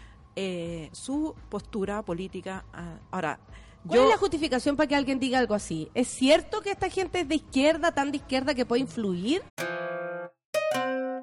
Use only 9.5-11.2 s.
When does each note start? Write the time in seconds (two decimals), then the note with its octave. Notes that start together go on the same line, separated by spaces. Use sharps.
9.58 E3 F3
10.54 D#5
10.71 C4 F#5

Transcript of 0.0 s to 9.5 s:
eh, su postura política. ah, Ahora, ¿Cuál yo... es la justificación para que alguien diga algo así? ¿Es cierto que esta gente es de izquierda, tan de izquierda que puede influir?